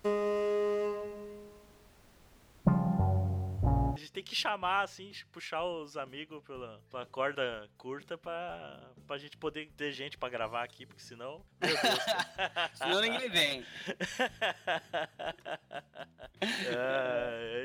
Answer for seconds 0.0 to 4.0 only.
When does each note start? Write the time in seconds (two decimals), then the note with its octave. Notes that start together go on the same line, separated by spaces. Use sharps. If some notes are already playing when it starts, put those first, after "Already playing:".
0.05 G#3
2.66 C#3 F3 G3
2.99 F#2
3.63 A#1 C#3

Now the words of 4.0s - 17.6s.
gente tem que chamar, assim, puxar os amigos pela, pela corda curta pra, pra gente poder ter gente pra gravar aqui, porque senão. Meu Deus. Senão ninguém vem. é,